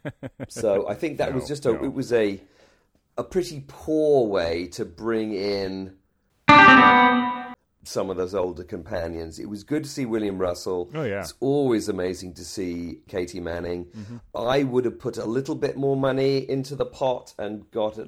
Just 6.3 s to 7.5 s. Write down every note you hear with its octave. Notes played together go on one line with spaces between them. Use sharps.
D4
G4
C4
B3